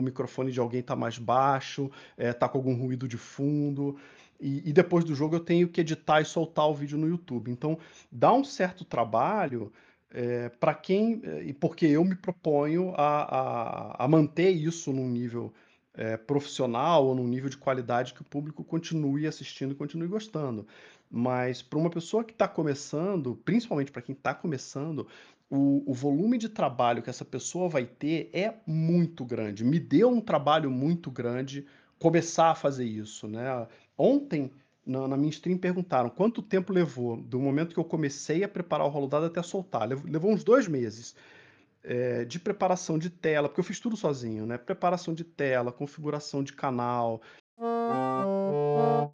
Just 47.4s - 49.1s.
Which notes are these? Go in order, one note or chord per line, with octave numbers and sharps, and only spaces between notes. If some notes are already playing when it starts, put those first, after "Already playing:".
A#3
C3 G4
G3
D3
A#3